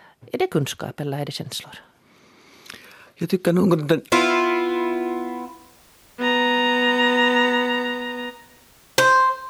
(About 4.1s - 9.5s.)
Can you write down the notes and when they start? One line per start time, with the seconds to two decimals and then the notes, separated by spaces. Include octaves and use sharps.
4.12 B3 E4 F4
6.19 B3 A#5
8.98 C5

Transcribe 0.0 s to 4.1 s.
Är det kunskap eller är det känslor? Jag tycker nog